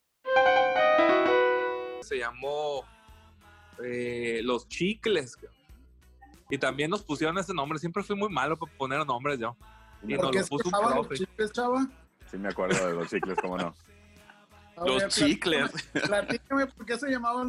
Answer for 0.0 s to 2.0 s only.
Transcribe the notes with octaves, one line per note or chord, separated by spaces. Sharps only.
C5
G5
F#5
G5
D#5 F#5
E4
F#4
F#4 B4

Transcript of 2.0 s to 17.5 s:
se llamó eh, Los Chicles. Y también nos pusieron ese nombre, siempre fui muy malo para poner nombres yo. Y ¿Por nos qué lo se puso un llamaban los profe. chicles, chava? Sí me acuerdo de los chicles, cómo no. Los ver, chicles. platícame- por qué se llamaban